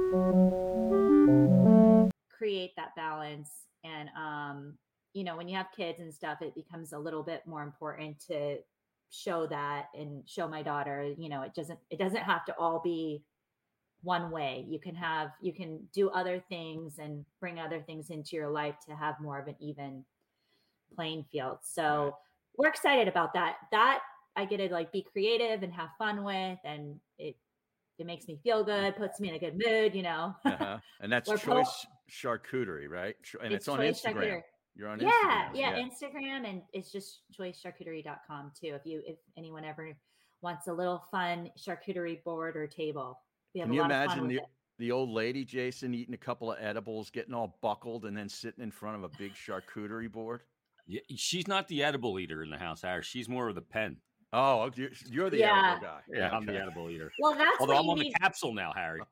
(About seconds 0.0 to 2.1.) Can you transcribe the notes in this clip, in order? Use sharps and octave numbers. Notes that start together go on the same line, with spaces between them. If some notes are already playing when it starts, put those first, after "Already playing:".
Already playing: F#4
F#3
F#3
F#3
A3
G4
D4
C3
F#3
A3
F#3